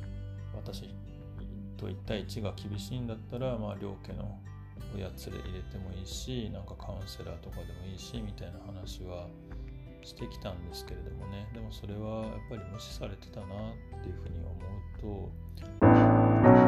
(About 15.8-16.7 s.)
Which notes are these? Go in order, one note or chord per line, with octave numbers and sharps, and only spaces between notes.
A1 A2 E3 B3 D4
B1 B2 F#3 C#4 F#4